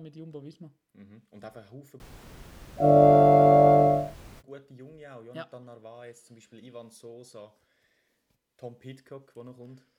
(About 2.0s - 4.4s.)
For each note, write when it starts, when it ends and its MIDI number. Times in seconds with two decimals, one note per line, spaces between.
2.80 4.05 31
2.80 4.05 50
2.80 4.05 73
2.80 4.05 74
2.80 4.05 76
2.80 4.05 77